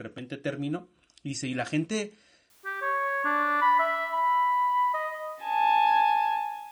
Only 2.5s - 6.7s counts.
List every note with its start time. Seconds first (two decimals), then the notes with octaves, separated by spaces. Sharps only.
2.65 G4
2.82 C#5
3.25 D4
3.61 B5
3.79 E5
4.13 B5
4.94 D#5
5.43 G#5 A5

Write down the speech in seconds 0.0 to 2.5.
repente terminó. Y dice, y la gente